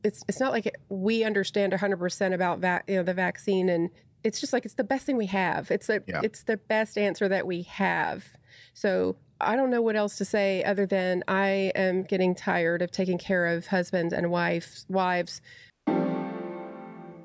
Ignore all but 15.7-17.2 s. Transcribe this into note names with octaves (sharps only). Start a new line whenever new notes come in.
E3 F3 G3 A3 C4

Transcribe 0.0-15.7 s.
It's it's not like we understand 100% about va- you know the vaccine and it's just like it's the best thing we have. It's a, yeah. it's the best answer that we have. So I don't know what else to say other than I am getting tired of taking care of husbands and wives wives